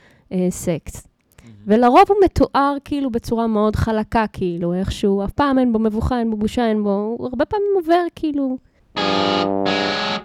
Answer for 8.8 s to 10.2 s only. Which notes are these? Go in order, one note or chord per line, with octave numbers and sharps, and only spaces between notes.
G2 F3 G#4
F#3 G#3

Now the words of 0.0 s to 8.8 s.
הסקס. ולרוב הוא מתואר כאילו בצורה מאוד חלקה, כאילו, איכשהו, אף פעם אין בו מבוכה, אין בו בושה, אין בו, הוא הרבה פעמים עובר כאילו